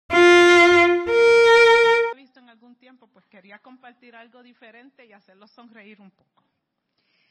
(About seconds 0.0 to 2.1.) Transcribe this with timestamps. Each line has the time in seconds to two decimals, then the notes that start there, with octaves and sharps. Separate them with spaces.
0.13 F4
1.11 A#4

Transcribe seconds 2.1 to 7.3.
visto en algún tiempo, pues quería compartir algo diferente y hacerlos sonreír un poco.